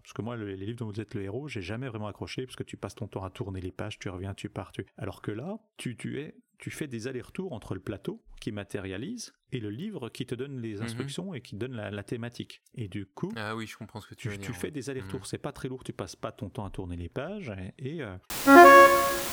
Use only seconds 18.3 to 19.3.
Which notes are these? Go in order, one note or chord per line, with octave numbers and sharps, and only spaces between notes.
C#4
F4
C#5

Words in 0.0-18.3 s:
Parce que moi les, livres dont vous êtes le héros, j'ai jamais vraiment accroché parce que tu passes ton temps à tourner les pages, tu reviens, tu pars, tu. Alors que là, tu tu es tu fais des allers-retours entre le plateau qui matérialise et le livre qui te donne les mhm. instructions et qui donne la, thématique. Et du coup, ah oui, je comprends ce que tu, tu, tu fais des allers-retours. Mhm. C'est pas très lourd, tu passes pas ton temps à tourner les pages et euh,